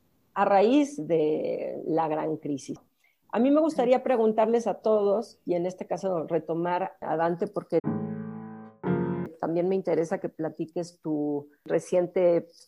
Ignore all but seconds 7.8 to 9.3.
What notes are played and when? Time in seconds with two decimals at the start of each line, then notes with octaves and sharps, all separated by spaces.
7.84 A2 E3 G#3
8.84 F#2 C#3 F3 A#3